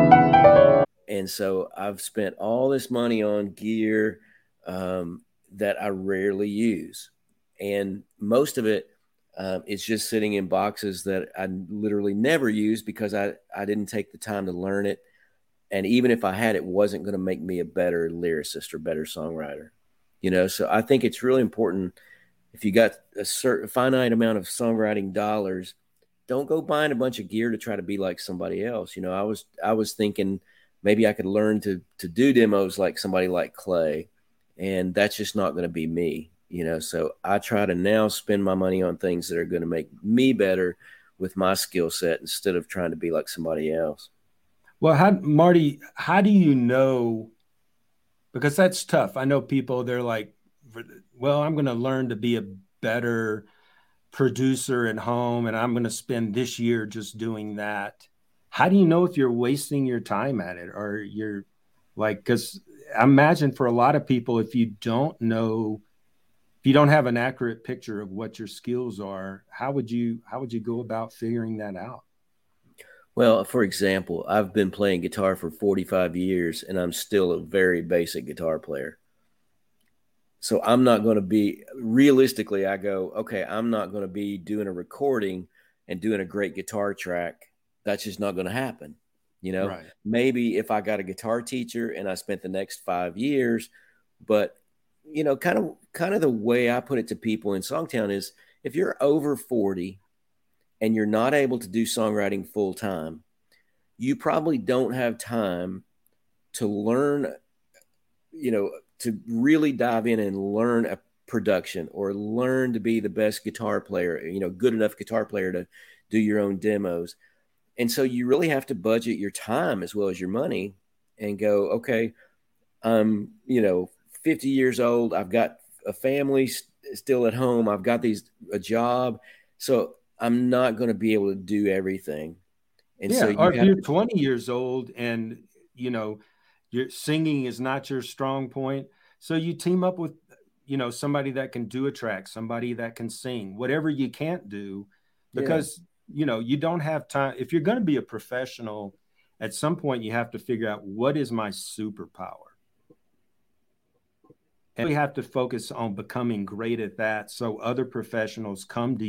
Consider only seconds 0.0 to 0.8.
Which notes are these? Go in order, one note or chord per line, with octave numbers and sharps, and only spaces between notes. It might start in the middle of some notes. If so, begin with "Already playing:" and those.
Already playing: D2 C#3 E3 B3 E5
F#5
G5
D5
C#5